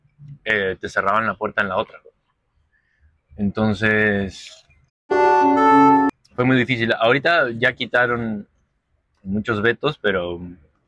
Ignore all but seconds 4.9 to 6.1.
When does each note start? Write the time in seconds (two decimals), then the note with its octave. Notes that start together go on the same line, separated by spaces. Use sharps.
5.11 D4 F#4
5.41 C#4
5.56 A4
5.71 C#3